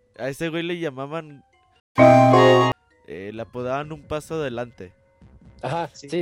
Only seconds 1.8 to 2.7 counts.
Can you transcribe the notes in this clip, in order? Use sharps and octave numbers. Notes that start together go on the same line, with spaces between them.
B2 C4 E4 D#5 E5 G5 C6
F#4 G#4 C5 A#5 C#6